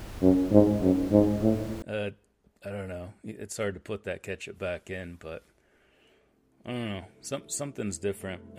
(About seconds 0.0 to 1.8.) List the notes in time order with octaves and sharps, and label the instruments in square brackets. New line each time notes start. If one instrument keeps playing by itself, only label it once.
[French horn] F#2
G#2
F#2
G#2
A2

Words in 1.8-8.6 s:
Uh, I don't know. It's hard to put that ketchup back in, but I don't know. Some something's different.